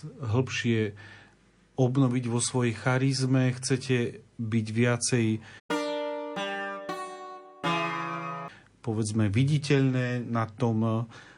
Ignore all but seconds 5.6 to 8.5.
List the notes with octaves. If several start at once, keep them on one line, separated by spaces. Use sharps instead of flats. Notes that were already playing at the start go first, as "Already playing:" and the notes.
D4 A#4
G3
F#4
C#3 E3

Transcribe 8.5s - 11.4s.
povedzme viditeľné na tom, e,